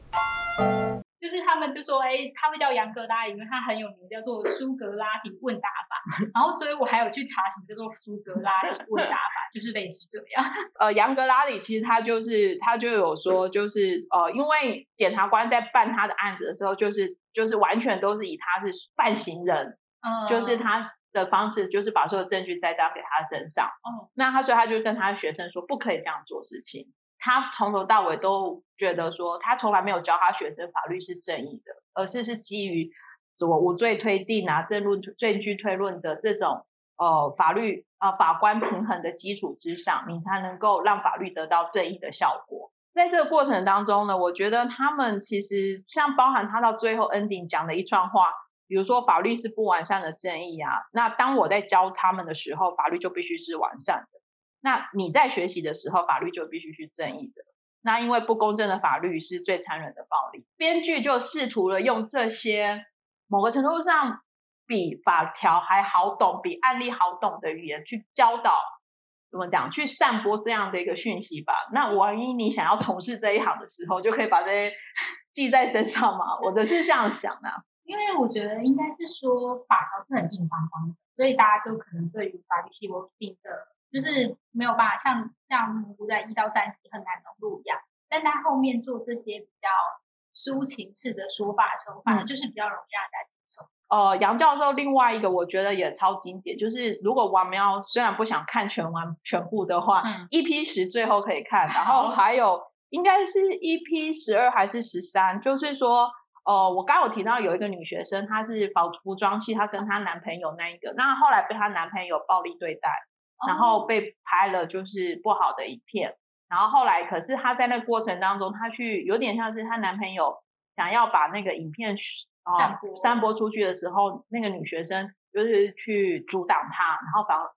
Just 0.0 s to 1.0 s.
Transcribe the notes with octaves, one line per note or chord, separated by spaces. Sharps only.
F5 A5 C6 C#6
B2 G3 A3 B3 G5